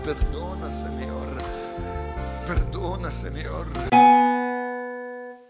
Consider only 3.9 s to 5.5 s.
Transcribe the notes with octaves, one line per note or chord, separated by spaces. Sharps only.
B3 G#5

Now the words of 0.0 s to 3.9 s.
Perdona, Señor. Perdona, Señor,